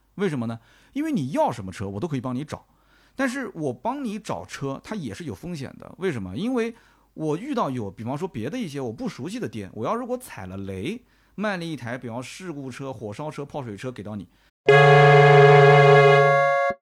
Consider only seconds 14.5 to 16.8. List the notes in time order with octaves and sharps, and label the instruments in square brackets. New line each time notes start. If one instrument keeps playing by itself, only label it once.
[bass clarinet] D3 [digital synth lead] G#4 [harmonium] C#5 F5